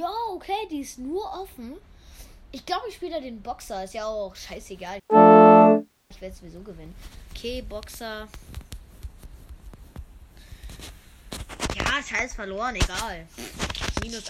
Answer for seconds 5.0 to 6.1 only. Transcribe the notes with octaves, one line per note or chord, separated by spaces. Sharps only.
F3 A3 D4 A4